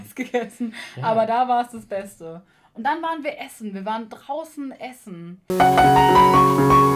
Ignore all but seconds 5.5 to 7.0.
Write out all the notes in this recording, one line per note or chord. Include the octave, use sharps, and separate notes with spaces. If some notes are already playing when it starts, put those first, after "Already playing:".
Already playing: F#3
C#3 F#5
F#5
C#3
A#5
F#3
B5
C#3 C#6
C#3
C#6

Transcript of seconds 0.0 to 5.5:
Eis gegessen. Ja. Aber da war es das Beste. Und dann waren wir essen. Wir waren draußen essen.